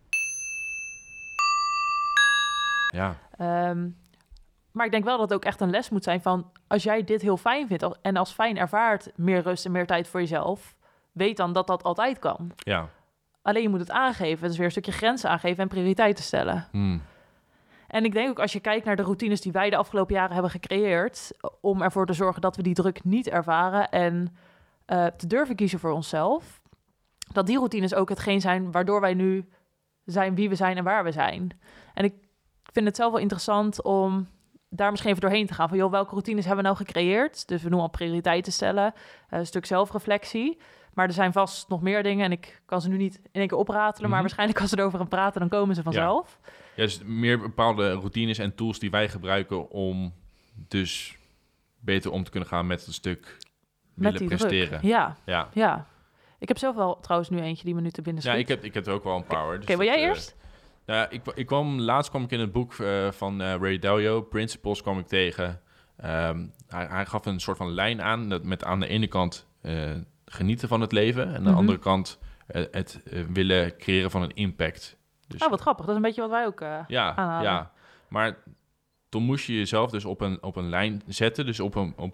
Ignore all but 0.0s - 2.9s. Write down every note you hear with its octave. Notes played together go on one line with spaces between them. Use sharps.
E7
D6
G#6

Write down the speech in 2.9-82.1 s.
Ja, Ehm, maar ik denk wel dat het ook echt een les moet zijn van als jij dit heel fijn vindt en als fijn ervaart meer rust en meer tijd voor jezelf, weet dan dat dat altijd kan. ja. Alleen je moet het aangeven. Is weer een stukje grenzen aangeven en prioriteiten stellen. Hmm. En ik denk ook als je kijkt naar de routines die wij de afgelopen jaren hebben gecreëerd, om ervoor te zorgen dat we die druk niet ervaren en eh, te durven kiezen voor onszelf, dat die routines ook hetgeen zijn waardoor wij nu zijn wie we zijn en waar we zijn. En ik vind het zelf wel interessant om daar misschien even doorheen te gaan. Van joh, welke routines hebben we nou gecreëerd? Dus we noemen al prioriteiten stellen, eh, een stuk zelfreflectie. Maar er zijn vast nog meer dingen en ik kan ze nu niet in één keer opratelen. Maar Mhm. waarschijnlijk als we erover gaan praten, dan komen ze vanzelf. ja, dus meer bepaalde routines en tools die wij gebruiken om dus beter om te kunnen gaan met het stuk willen Met die presteren. Ja, Ja. ja. Ik heb zelf wel trouwens nu eentje die me nu te binnen Ja, schiet. ik heb, ik heb er ook wel een paar. hoor. Oké, Dus wil jij eh, eerst? Nou, ja, ik, ik kwam, laatst kwam ik in het boek eh, van eh, Ray Dalio, Principles, kwam ik tegen. Ehm, hij, hij gaf een soort van lijn aan, dat met aan de ene kant eh, genieten van het leven... en aan de Mhm. andere kant het willen creëren van een impact. Dus, Oh, wat grappig. Dat is een beetje wat wij ook... ja, aanhalen. ja, maar toen moest je jezelf dus op een, op een lijn zetten, dus op een, op